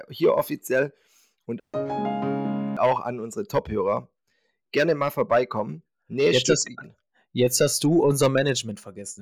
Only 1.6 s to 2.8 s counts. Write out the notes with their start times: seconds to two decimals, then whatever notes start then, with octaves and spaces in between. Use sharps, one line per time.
1.74 C#3 D#5
1.90 G#5
1.98 G#3
2.05 F5
2.22 C#3
2.45 G#3